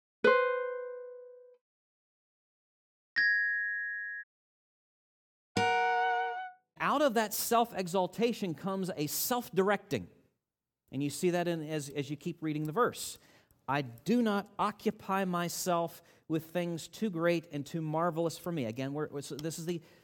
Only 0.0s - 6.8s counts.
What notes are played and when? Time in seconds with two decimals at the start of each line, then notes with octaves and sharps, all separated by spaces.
0.24 B4 C5
3.16 G#6 A#6
5.57 A#4 F#5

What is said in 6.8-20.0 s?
out of that self exaltation comes a self directing, And you see that in, as, as you keep reading the verse. I do not occupy myself with things too great and too marvelous for me. Again, this is the,